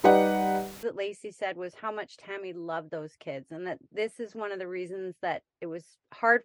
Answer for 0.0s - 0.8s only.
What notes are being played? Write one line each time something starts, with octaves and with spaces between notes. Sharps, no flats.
G3 D#4 G4 B4 D5 F#5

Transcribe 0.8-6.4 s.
that Lacey said was how much Tammy loved those kids, and that this is one of the reasons that it was hard